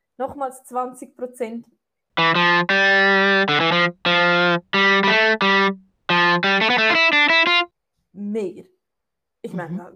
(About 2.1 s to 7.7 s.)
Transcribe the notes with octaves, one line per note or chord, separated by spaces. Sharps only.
E3
F3
G3
D3
E3
F3
F3
G3
G3
A3
G3
F3
G3
A3
B3
A3
F4
E4
D4
E4
F4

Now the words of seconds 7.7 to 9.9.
mehr. Ich meine, mhm.